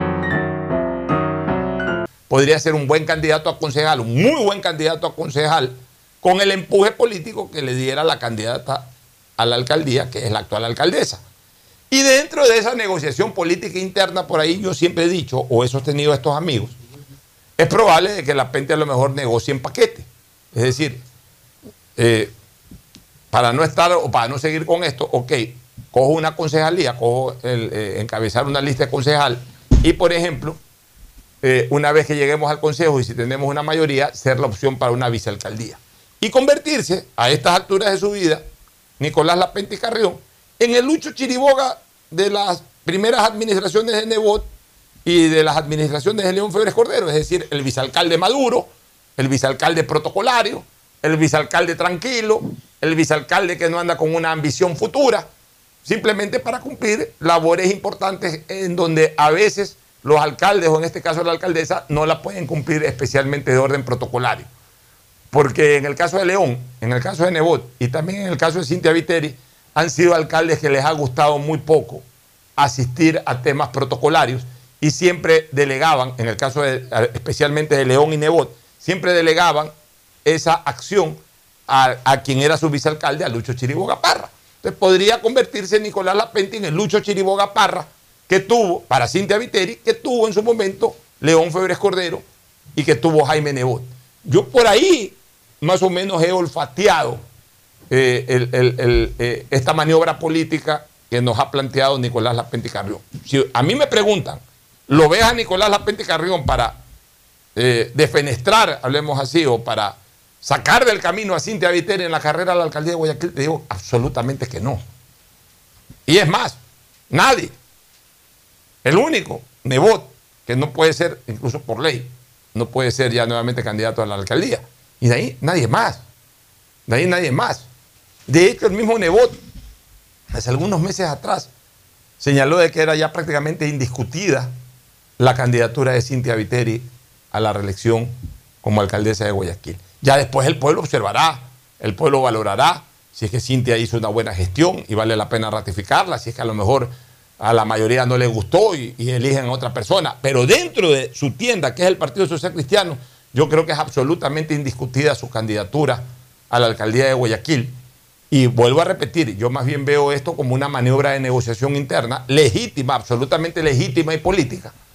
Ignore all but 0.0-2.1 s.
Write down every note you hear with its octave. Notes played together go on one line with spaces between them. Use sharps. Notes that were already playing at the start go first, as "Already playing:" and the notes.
Already playing: F2 D#3 F#3
A#6
F#2 D#3 F#3 A6
C2 C3 F3
F#2 D#3 F#3 D#6
C2 C3 F#3
F#6
A2 F3 F6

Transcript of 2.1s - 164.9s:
podría ser un buen candidato a concejal, un muy buen candidato a concejal, con el empuje político que le diera la candidata a la alcaldía, que es la actual alcaldesa. Y dentro de esa negociación política interna, por ahí yo siempre he dicho, o he sostenido a estos amigos, es probable de que la Pente a lo mejor negocie en paquete. Es decir, eh, para no estar o para no seguir con esto, ok, cojo una concejalía, cojo eh, encabezar una lista de concejal y, por ejemplo, eh, una vez que lleguemos al consejo y si tenemos una mayoría, ser la opción para una vicealcaldía. Y convertirse a estas alturas de su vida, Nicolás Lapente Carrión, en el Lucho Chiriboga de las primeras administraciones de Nebot y de las administraciones de León Febres Cordero, es decir, el vicealcalde Maduro, el vicealcalde protocolario, el vicealcalde tranquilo, el vicealcalde que no anda con una ambición futura, simplemente para cumplir labores importantes en donde a veces los alcaldes, o en este caso la alcaldesa, no la pueden cumplir especialmente de orden protocolario. Porque en el caso de León, en el caso de Nebot y también en el caso de Cintia Viteri, han sido alcaldes que les ha gustado muy poco asistir a temas protocolarios y siempre delegaban, en el caso de, especialmente de León y Nebot, siempre delegaban esa acción a, quien era su vicealcalde, a Lucho Chiriboga Parra. Entonces podría convertirse Nicolás Lapenti en el Lucho Chiriboga Parra que tuvo, para Cintia Viteri, que tuvo en su momento León Febres Cordero y que tuvo Jaime Nebot. Yo por ahí más o menos he olfateado eh, eh, esta maniobra política que nos ha planteado Nicolás Lapenti Carrión. Si a mí me preguntan, lo ves a Nicolás Lapente Carrión para eh, defenestrar, hablemos así, o para sacar del camino a Cintia Viteri en la carrera a la alcaldía de Guayaquil, te digo absolutamente que no. Y es más, nadie, el único, Nebot, que no puede ser, incluso por ley, no puede ser ya nuevamente candidato a la alcaldía. Y de ahí nadie más. De ahí nadie más. De hecho, el mismo Nebot, hace algunos meses atrás, señaló de que era ya prácticamente indiscutida la candidatura de Cintia Viteri a la reelección como alcaldesa de Guayaquil. Ya después el pueblo observará, el pueblo valorará si es que Cintia hizo una buena gestión y vale la pena ratificarla, si es que a lo mejor a la mayoría no le gustó y, eligen a otra persona. Pero dentro de su tienda, que es el Partido Social Cristiano, yo creo que es absolutamente indiscutida su candidatura a la alcaldía de Guayaquil. Y vuelvo a repetir, yo más bien veo esto como una maniobra de negociación interna legítima, absolutamente legítima y política,